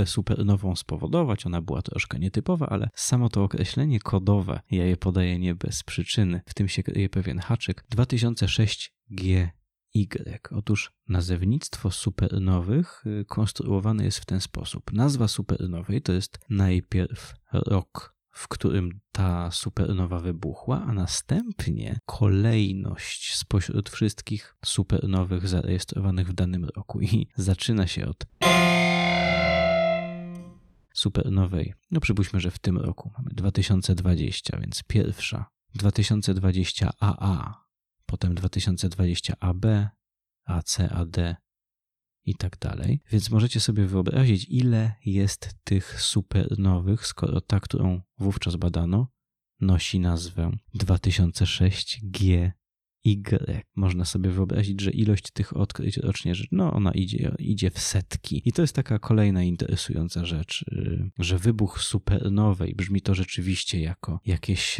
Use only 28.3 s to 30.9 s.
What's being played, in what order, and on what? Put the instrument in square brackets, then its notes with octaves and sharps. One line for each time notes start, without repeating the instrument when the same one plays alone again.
[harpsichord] F3 F4 [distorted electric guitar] E5 F5